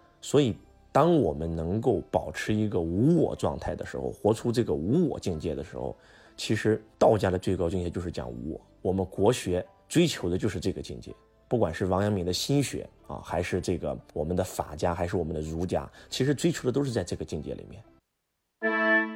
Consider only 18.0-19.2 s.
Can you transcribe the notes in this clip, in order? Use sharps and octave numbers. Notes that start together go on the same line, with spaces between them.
A3 E4 A6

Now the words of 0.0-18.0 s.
所以，当我们能够保持一个无我状态的时候，活出这个无我境界的时候，其实道家的最高境界就是讲无我。我们国学追求的就是这个境界，不管是王阳明的心学啊，还是这个我们的法家，还是我们的儒家，其实追求的都是在这个境界里面。